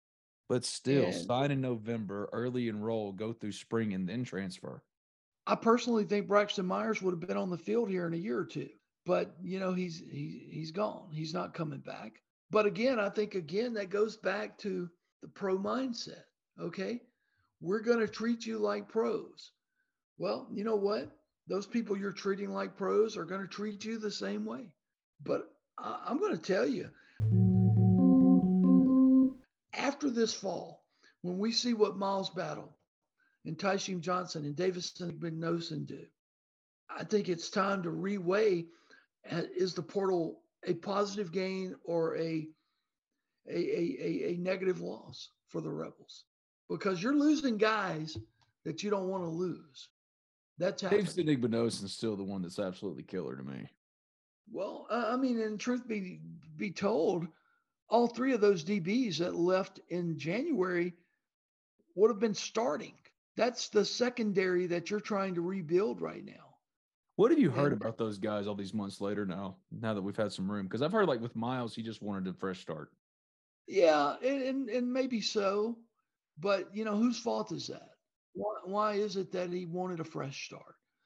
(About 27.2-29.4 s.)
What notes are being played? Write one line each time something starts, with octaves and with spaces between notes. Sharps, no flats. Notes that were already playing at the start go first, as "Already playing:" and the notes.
Already playing: A2
F#3
A2
F#3
C4
F#3
F#3
C4
C4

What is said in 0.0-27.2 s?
But still, and, sign in November, early enroll, go through spring, and then transfer. I personally think Braxton Myers would have been on the field here in a year or two, but you know he's he, he's gone. He's not coming back. But again, I think again that goes back to the pro mindset. Okay, we're going to treat you like pros. Well, you know what? Those people you're treating like pros are going to treat you the same way. But I, am going to tell you,